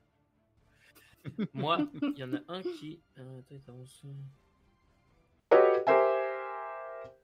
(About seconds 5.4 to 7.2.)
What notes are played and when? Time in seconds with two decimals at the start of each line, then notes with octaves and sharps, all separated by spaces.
5.51 F#4 G4 A4 B4 C#5 D#5
5.87 G4 A#4 C5 E5 G#5